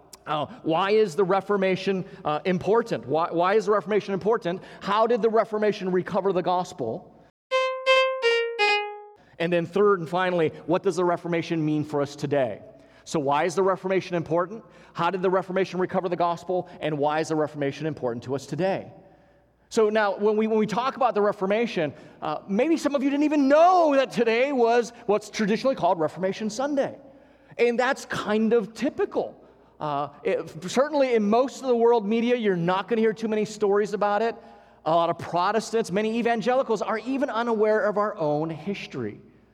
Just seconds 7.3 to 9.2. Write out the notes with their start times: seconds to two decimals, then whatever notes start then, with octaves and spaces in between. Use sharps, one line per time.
7.52 C5
7.87 C5
8.23 A#4
8.59 G#4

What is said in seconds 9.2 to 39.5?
And then, third and finally, what does the Reformation mean for us today? So, why is the Reformation important? How did the Reformation recover the gospel? And why is the Reformation important to us today? So, now when we, when we talk about the Reformation, uh, maybe some of you didn't even know that today was what's traditionally called Reformation Sunday. And that's kind of typical. Uh, it, certainly, in most of the world media, you're not going to hear too many stories about it. A lot of Protestants, many evangelicals are even unaware of our own history.